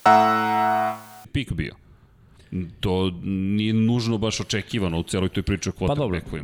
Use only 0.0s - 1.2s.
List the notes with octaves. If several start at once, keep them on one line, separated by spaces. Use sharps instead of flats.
A2 E5 F#5 A#5 E6